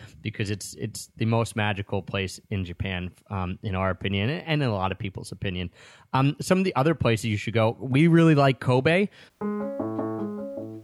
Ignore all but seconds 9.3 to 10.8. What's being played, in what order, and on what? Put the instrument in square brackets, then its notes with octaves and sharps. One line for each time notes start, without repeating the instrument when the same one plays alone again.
[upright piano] G#3
C#4
A2
A2
G#3
C#4
A2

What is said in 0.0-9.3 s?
because it's it's the most magical place in Japan, um, in our opinion, and in a lot of people's opinion. Um, some of the other places you should go. We really like Kobe.